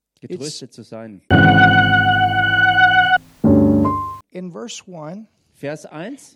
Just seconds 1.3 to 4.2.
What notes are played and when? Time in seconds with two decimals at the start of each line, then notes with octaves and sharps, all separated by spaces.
1.31 G#1 C#3 E3 F#5
3.44 D2 G2 C#4
3.85 C6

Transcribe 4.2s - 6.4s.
In verse 1, Vers 1.